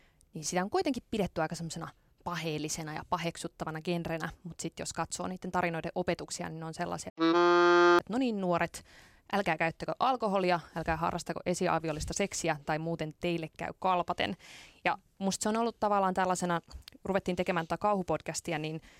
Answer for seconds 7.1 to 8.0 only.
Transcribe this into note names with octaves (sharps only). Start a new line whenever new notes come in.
E3
F3